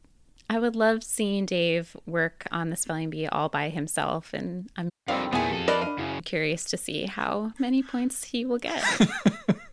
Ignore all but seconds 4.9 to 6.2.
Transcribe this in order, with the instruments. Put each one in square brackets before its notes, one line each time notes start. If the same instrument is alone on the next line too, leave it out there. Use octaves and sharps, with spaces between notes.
[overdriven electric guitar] F2 D3 [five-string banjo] D#3 G3 C4 [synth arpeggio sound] F5
[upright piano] E2 A#2 [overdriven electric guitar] A3 G#4 [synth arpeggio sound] B3 G#5
[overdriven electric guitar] F2 A4 [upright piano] G4 D#7
[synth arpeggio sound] A#4 D#5 E7 [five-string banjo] B4 D5 F5
[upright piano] D4 B5 D#7 [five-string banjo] F5
[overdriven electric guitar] F#2 C#3 [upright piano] E4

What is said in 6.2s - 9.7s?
curious to see how many points he will get.